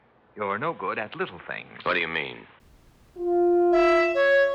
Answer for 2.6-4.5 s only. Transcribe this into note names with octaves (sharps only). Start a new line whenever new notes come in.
F4
E5
C#5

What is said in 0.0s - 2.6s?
You're no good at little things. What do you mean?